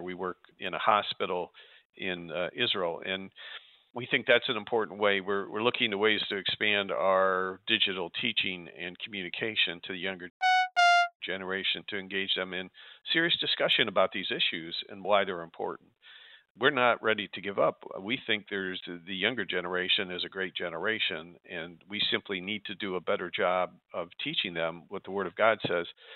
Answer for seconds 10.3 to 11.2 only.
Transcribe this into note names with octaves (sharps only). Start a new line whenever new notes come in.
F#5
F5